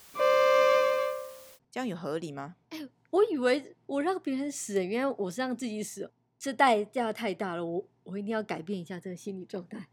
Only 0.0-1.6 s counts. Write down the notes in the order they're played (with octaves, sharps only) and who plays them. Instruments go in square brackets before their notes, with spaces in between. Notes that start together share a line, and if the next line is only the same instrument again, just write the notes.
[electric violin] C5 D5